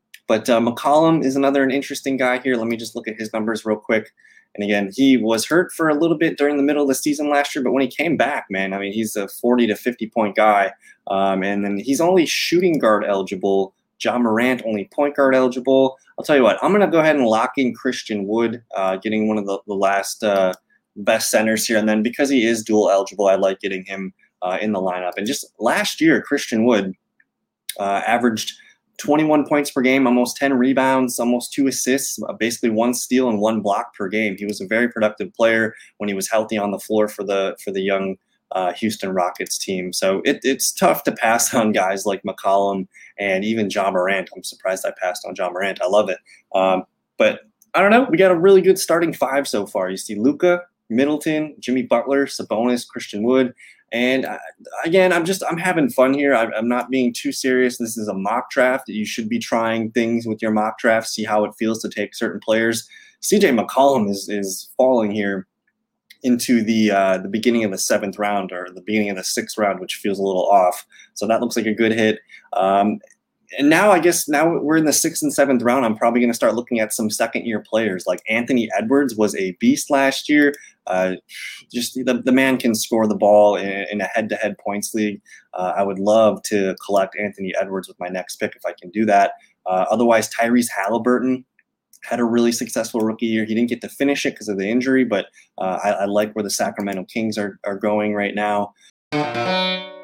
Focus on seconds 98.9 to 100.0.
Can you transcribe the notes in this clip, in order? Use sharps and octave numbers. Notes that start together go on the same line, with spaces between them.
D3
A#2
A#2
F#3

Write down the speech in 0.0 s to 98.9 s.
But uh, McCollum is another an interesting guy here. Let me just look at his numbers real quick. And again, he was hurt for a little bit during the middle of the season last year, but when he came back, man, I mean, he's a 40 to 50 point guy. Um, and then he's only shooting guard eligible. Ja Morant only point guard eligible. I'll tell you what, I'm going to go ahead and lock in Christian Wood, uh, getting one of the, the last uh, best centers here. And then because he is dual eligible, I like getting him uh, in the lineup. And just last year, Christian Wood uh, averaged 21 points per game, almost 10 rebounds, almost two assists, uh, basically one steal and one block per game. He was a very productive player when he was healthy on the floor for the for the young uh, Houston Rockets team. So it, it's tough to pass on guys like McCollum and even Ja Morant. I'm surprised I passed on Ja Morant. I love it. Um, but I don't know. We got a really good starting five so far. You see Luka, Middleton, Jimmy Butler, Sabonis, Christian Wood. And again, I'm just I'm having fun here. I'm, I'm not being too serious. This is a mock draft. You should be trying things with your mock draft, see how it feels to take certain players. CJ McCollum is is falling here into the uh, the beginning of the seventh round or the beginning of the sixth round, which feels a little off. So that looks like a good hit. Um, and now I guess now we're in the sixth and seventh round. I'm probably going to start looking at some second year players like Anthony Edwards was a beast last year. Uh, just the, the man can score the ball in, in a head to head points league. Uh, I would love to collect Anthony Edwards with my next pick if I can do that. Uh, otherwise, Tyrese Halliburton had a really successful rookie year. He didn't get to finish it because of the injury, but uh, I, I, like where the Sacramento Kings are, are going right now.